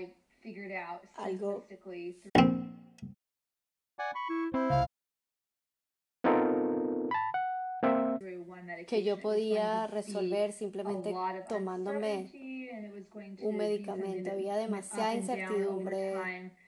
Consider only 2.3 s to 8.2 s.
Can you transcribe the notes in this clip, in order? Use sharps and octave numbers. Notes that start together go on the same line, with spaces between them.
A#1 C4
D5 F#5 G#5
B5 C#6
E4
C4 E4 C5
C2 C#3 F5
B3 C4 D#4 F4 A4 A#4
A5 B5
F#5
A#3 C4 E5